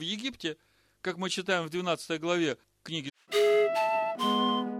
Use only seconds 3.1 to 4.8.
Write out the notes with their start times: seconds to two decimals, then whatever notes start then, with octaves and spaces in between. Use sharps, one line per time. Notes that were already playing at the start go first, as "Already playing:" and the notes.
3.33 G#4 E5
3.75 A5
4.19 G#3 B3 C6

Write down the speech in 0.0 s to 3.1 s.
в Египте, как мы читаем в 12 главе книги